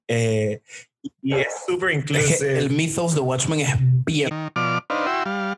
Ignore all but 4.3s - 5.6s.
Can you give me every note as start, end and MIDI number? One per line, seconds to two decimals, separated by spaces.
4.31 4.48 51
4.56 4.78 47
4.56 4.78 53
4.56 4.78 74
4.56 4.78 86
4.56 4.78 89
4.90 5.06 62
4.90 5.06 63
4.90 5.06 71
4.90 5.06 72
4.90 5.06 77
5.07 5.23 64
5.07 5.23 66
5.07 5.23 79
5.07 5.23 84
5.07 5.23 88
5.26 5.53 55
5.26 5.53 77